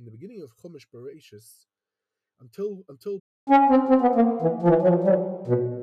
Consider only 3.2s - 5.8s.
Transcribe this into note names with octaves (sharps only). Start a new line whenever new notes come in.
C#4
C4
C4
B3
A#3
E3
F3
E3
F#3
F3
G3
F#3
B2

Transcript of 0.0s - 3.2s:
the beginning of Chumash Bereshis, until until